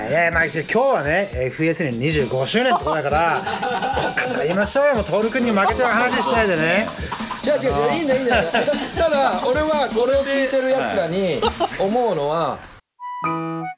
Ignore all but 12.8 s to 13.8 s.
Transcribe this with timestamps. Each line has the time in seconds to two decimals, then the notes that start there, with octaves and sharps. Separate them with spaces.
13.01 B5
13.24 E3 D#6 D7
13.61 F#5